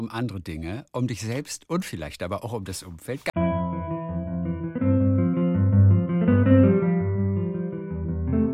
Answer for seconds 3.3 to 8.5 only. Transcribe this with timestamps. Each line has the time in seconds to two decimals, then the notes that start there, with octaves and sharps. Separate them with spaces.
3.36 F2 E4
3.54 F2
3.73 E3
3.91 E3
4.09 F2
4.27 F2
4.45 E3
4.64 E3
4.75 B3
4.81 G2 C4
5.00 G2
5.18 F3
5.37 F3
5.54 G2
5.72 G2
5.91 F3
6.09 F3
6.21 A3
6.27 G2 B3
6.45 G2 C4
6.63 F3 G3
6.82 F3 G3
7.00 G2
7.18 G2
7.36 F3
7.54 F3
7.72 E3
7.91 E2
8.08 E2
8.27 C3
8.33 A3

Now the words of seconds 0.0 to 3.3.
um andere Dinge, um dich selbst und vielleicht aber auch um das Umfeld.